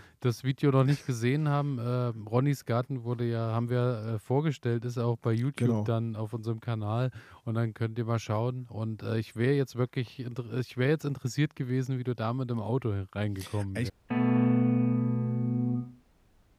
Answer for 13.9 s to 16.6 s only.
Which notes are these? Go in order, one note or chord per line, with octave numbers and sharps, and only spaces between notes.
B2 A3 B3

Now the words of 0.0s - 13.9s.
das Video noch nicht gesehen haben, äh, Ronnys Garten wurde ja, haben wir äh, vorgestellt, ist auch bei YouTube genau. dann auf unserem Kanal und dann könnt ihr mal schauen. Und äh, ich wäre jetzt wirklich, ich wäre jetzt interessiert gewesen, wie du da mit dem Auto reingekommen bist.